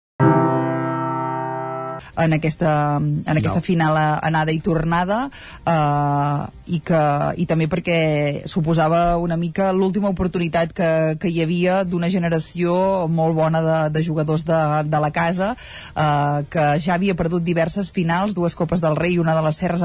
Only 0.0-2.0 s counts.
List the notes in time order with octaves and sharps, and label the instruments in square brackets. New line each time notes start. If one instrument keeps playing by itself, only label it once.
[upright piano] C3 E3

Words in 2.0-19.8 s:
en aquesta, en final. aquesta final anada i tornada eh, i, que, i també perquè suposava una mica l'última oportunitat que, que hi havia d'una generació molt bona de, de jugadors de, de la casa eh, que ja havia perdut diverses finals, dues Copes del Rei i una de les Serres